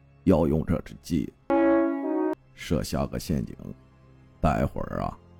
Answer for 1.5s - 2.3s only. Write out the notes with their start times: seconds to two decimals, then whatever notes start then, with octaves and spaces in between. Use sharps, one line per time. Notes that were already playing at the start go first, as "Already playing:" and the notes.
Already playing: C#4 E4
2.02 D#4 F#4